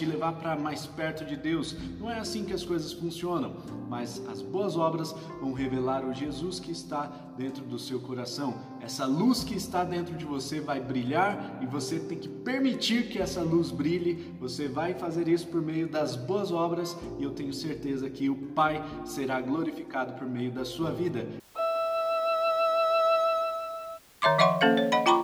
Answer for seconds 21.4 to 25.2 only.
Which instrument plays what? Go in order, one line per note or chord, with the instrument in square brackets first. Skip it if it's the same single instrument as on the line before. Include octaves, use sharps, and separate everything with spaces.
[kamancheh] E5 E6
[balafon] D#3 C#5 E5 C6 D6
F3 D#5 E5 F#5 C6 C#6
A#3 C#4 A4 C5 F5
C#5
D#5 F#5 B5
F4 G5 A#5 B5 C#6 D6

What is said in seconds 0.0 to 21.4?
levar para mais perto de Deus. Não é assim que as coisas funcionam, mas as boas obras vão revelar o Jesus que está dentro do seu coração. Essa luz que está dentro de você vai brilhar e você tem que permitir que essa luz brilhe. Você vai fazer isso por meio das boas obras e eu tenho certeza que o Pai será glorificado por meio da sua vida.